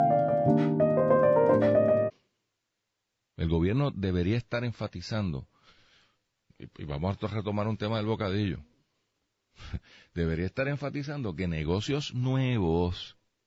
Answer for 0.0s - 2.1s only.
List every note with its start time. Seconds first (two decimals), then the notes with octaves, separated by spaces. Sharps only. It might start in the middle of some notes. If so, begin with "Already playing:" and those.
Already playing: C3 D#3 A3 C4 F5 G5
0.10 D5
0.28 D5
0.46 D#3 G3 A#3 D4
0.80 D#5
0.97 C5
1.10 C5
1.23 D5
1.36 A#4
1.49 A2 G3 D4 C5
1.62 D5
1.75 D#5
1.88 D#5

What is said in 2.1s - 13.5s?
El gobierno debería estar enfatizando, y vamos a retomar un tema del bocadillo, debería estar enfatizando que negocios nuevos